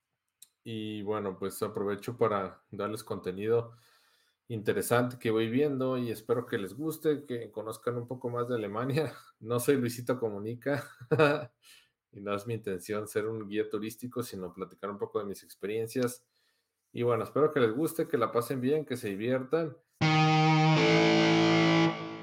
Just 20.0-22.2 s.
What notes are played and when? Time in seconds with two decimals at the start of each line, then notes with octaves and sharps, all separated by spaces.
20.02 D#3
20.76 E3 A4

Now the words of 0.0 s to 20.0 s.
Y bueno, pues aprovecho para darles contenido interesante que voy viendo y espero que les guste, que conozcan un poco más de Alemania. No soy Luisito Comunica y no es mi intención ser un guía turístico, sino platicar un poco de mis experiencias. Y bueno, espero que les guste, que la pasen bien, que se diviertan